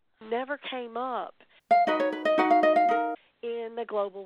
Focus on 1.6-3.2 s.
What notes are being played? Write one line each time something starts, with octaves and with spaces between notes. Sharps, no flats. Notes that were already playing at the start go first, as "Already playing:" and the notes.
F5
D#4 F#4 B4 D#5
C#5
B4
D#5
D#4 F#4 B4 F#5
F5
D#5
F5
D#4 A#4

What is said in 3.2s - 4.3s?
in the global